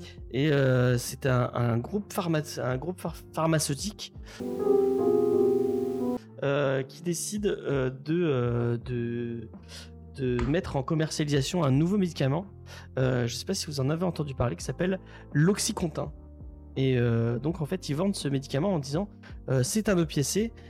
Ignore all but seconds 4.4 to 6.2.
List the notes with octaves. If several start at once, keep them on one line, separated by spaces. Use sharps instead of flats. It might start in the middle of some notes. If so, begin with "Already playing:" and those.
Already playing: F2 G3 B3
G#4
C4 G4
B2 F4 G#4
B2 G4
B2
B3